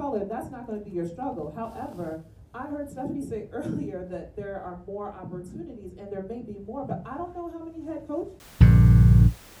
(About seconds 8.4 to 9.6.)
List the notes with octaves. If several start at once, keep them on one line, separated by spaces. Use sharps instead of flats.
A#1 G2 D3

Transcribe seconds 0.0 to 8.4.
color, that's not going to be your struggle. However, I heard Stephanie say earlier that there are more opportunities, and there may be more, but I don't know how many head coach,